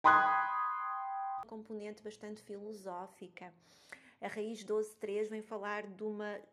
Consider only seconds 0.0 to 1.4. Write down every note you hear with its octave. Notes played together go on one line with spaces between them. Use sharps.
G5 B5 C6 D#6 F#6 G#6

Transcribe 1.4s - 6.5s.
componente bastante filosófica. A raiz 12.3 vem falar de uma